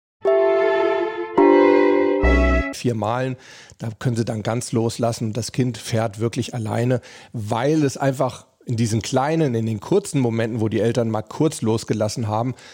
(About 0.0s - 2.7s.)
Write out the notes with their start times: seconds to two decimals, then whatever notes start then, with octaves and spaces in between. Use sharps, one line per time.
0.25 F4 G4 A4 E5
1.38 D4 F4 G4 B4 C5 A#5
2.23 B1 C#4 E5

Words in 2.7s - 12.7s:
vier Malen, da können sie dann ganz loslassen. Das Kind fährt wirklich alleine, weil es einfach in diesen kleinen, in den kurzen Momenten, wo die Eltern mal kurz losgelassen haben,